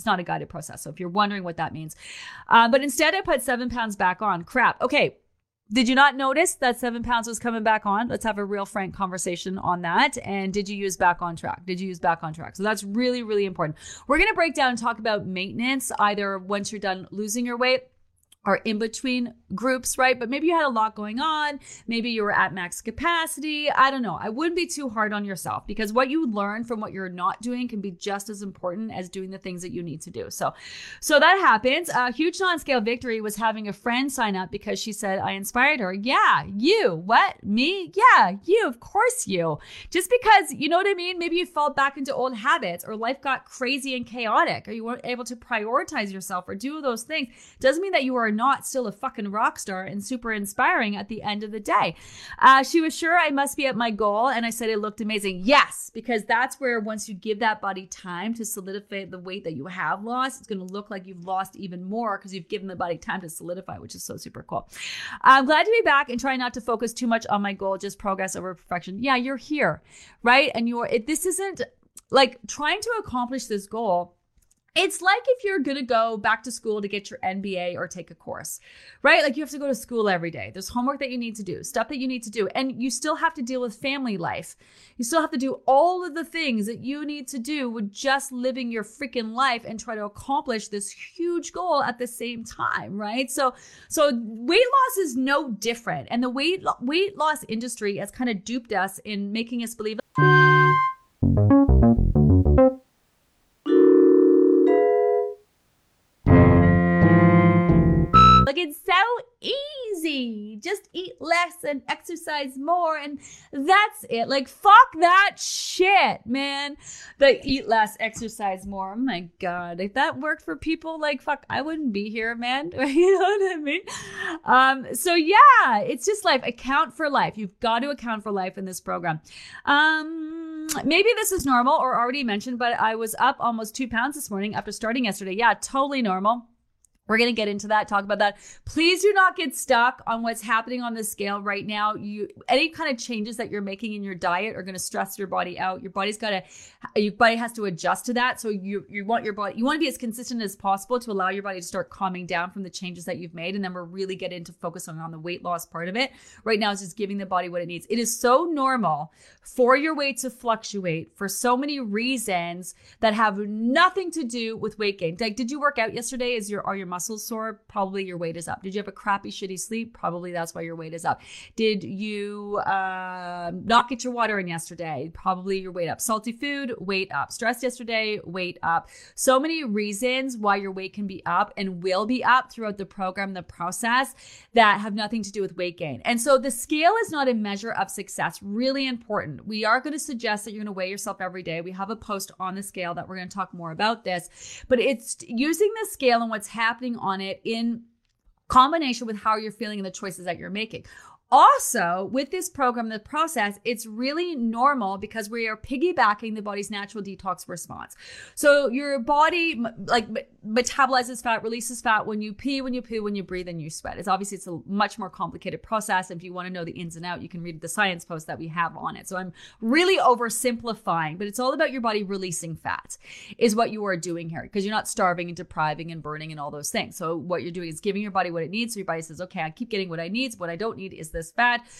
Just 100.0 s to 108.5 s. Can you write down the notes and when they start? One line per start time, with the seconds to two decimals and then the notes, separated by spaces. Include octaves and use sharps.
100.18 D3 F#4 C6 G6
101.22 F#1
101.37 G#2
101.50 C#4
101.68 C2
101.82 A#2
101.97 F1
102.15 D2
102.30 F#2
102.45 D2
102.58 C4
103.66 D4 E4 F#4 A4 A#4
104.67 G#4 B4 F5 B5
106.26 G1 F2 B2
106.59 F3
107.01 G#2 E3
107.69 F1 D2 E3
108.14 B1 E6